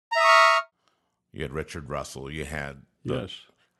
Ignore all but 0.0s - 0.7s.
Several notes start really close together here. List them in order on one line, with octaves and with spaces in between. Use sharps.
A#5 E5 D#6 C#6 F6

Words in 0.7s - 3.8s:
You had Richard Russell. You had Yes.